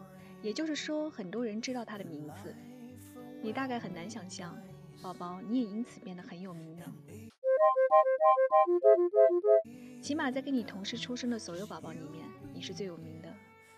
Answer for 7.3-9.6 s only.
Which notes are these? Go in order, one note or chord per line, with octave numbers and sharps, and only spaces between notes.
C5
D#5 G5 C6
C5
D#5 G5 C6
C5
D#5 G5 C6
C5
D#5 G5 C6
F4
G#4 C5 E5
F4
G#4 C5 E5
F4
G#4 C5 E5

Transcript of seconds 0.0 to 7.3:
也就是说，很多人知道她的名字。你大概很难想象，宝宝，你也因此变得很有名呢。